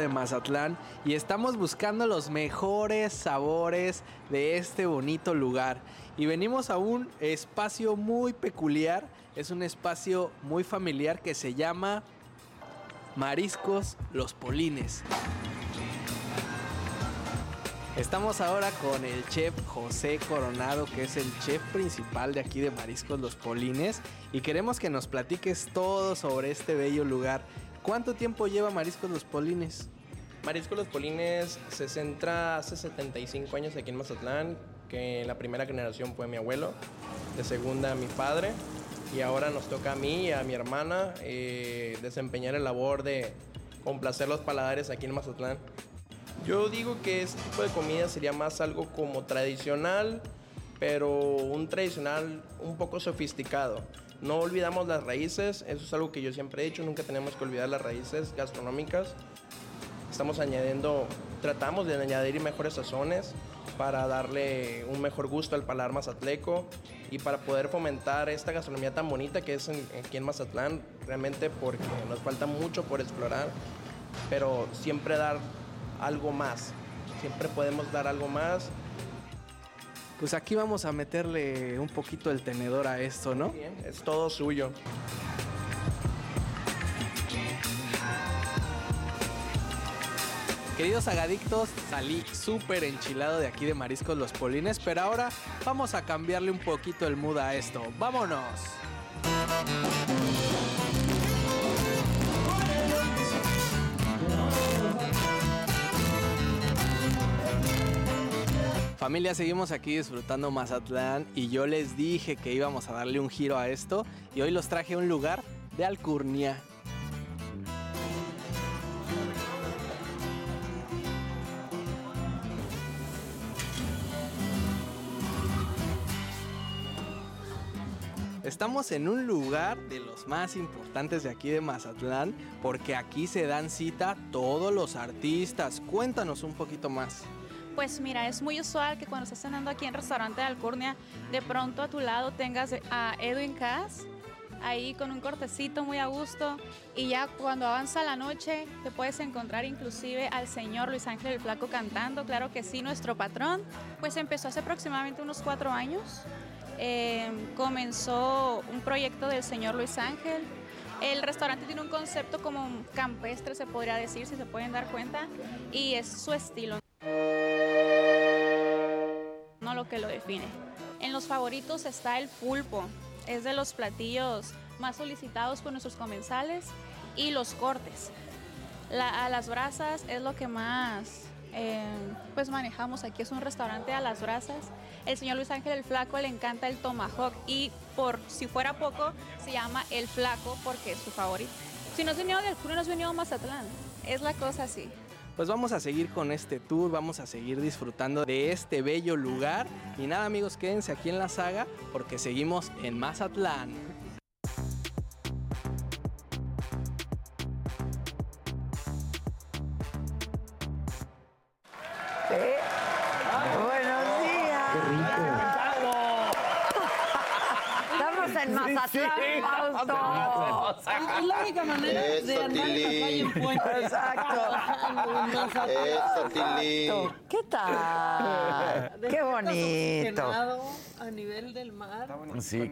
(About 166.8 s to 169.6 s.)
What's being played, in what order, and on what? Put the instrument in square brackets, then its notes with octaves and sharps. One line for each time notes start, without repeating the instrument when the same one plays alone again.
[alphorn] D#3 [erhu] D#5